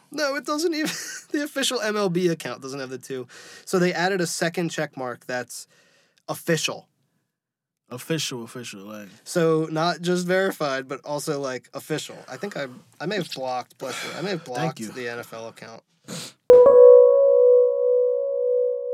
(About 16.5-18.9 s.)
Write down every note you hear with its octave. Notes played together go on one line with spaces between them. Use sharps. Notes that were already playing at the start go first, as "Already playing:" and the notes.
Already playing: B4
C#5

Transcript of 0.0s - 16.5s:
No, it doesn't even. the official MLB account doesn't have the two. So they added a second check mark that's official. Official, official. Like So not just verified, but also like official. I think I I may have blocked. Bless you. I may have blocked the NFL account.